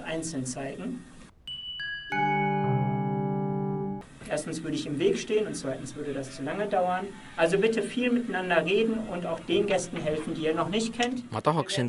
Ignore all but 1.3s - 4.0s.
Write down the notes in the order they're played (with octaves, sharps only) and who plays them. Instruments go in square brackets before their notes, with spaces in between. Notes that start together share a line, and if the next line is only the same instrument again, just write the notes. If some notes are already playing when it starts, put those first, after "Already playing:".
[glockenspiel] F#7
G#6
[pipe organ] D3 G3 [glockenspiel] G#5 F#6 C#7
[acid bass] C3